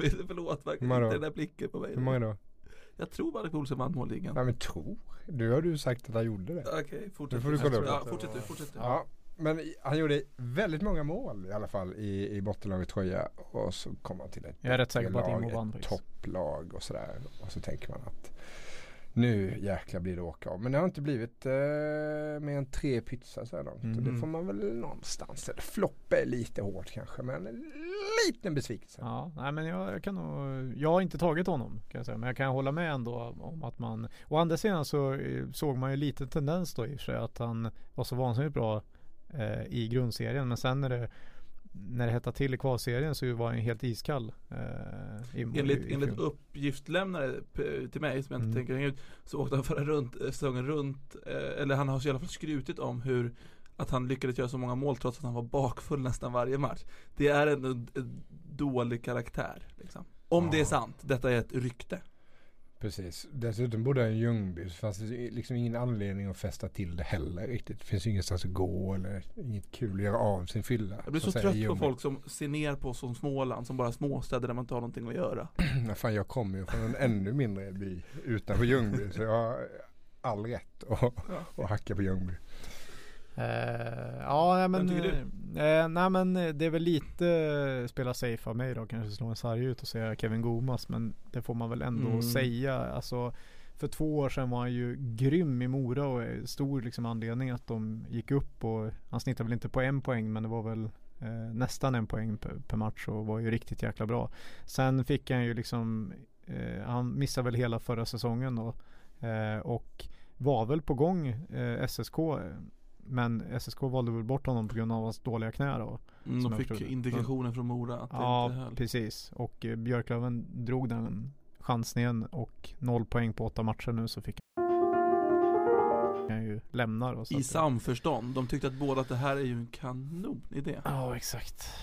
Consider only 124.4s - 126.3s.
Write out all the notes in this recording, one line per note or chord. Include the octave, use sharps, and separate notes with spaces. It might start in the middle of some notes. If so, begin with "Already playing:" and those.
F4
F4
G4
F4
G4
D#4
F4
G4
G#4
A#4
G4
G#4
D5
G4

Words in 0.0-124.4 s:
förlåt verkligen inte den där blicken på mig jag. Hur många då? Jag tror Valk Olsson vann målligan Nej men tror. Du har du sagt att han gjorde det. Okej, fortsätt Nu får du kolla upp Ja, fortsätt du, fortsätt du Ja, men han gjorde väldigt många mål i alla fall i, i bottenlaget tröja. Och så kom han till ett Jag är rätt säker på att Immo vann ett topplag och sådär. Och så tänker man att nu jäklar blir det åka av. Men det har inte blivit eh, mer än tre pytsar så här långt. Och Mhm. det får man väl någonstans. Eller flopp är lite hårt kanske men en liten besvikelse. Ja, nej men jag, jag kan nog, jag har inte tagit honom kan jag säga. Men jag kan hålla med ändå om att man, å andra sidan så eh, såg man ju lite tendens då i och sig att han var så vansinnigt bra eh, i grundserien. Men sen när det, när det hettade till i kvalserien så var han ju helt iskall. Eh, i, Enligt, i, enligt uppgiftslämnare p- till mig som jag inte Mm. tänker hänga ut Så åkte han förra runt, eh, säsongen runt eh, Eller han har i alla fall skrutit om hur Att han lyckades göra så många mål trots att han var bakfull nästan varje match Det är en, en, dålig karaktär liksom. Om det är Ja. sant, detta är ett rykte Precis. Dessutom bodde han i Ljungby så fanns det liksom ingen anledning att fästa till det heller riktigt. Det finns ju ingenstans att gå eller inget kul att göra av sin fylla. Jag blir så säga, trött på folk som ser ner på oss som Småland som bara småstäder där man inte har någonting att göra Nej, fan, jag kommer ju från en ännu mindre by utanför Ljungby så jag har all rätt att, att hacka på Ljungby. Eh, ja, men, eh, nej men det är väl lite eh, spela safe av mig då. Kanske slå en sarg ut och säga Kevin Gomas. Men det får man väl ändå Mm. säga. Alltså, för två år sedan var han ju grym i Mora och stor liksom anledning att de gick upp. Och han snittade väl inte på en poäng men det var väl eh, nästan en poäng per, per match och var ju riktigt jäkla bra. Sen fick han ju liksom, eh, han missade väl hela förra säsongen då. Eh, och var väl på gång SSK. Eh, Men SSK valde väl bort honom på grund av hans dåliga knä då. mm, De fick indikationer från Mora att det inte Ja, höll precis. Och eh, Björklöven drog den chansningen och noll poäng på åtta matcher nu så fick